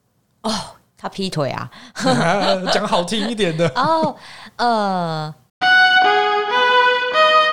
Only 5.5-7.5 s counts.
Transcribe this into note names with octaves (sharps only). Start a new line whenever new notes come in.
F#5
G#4
B4
D#5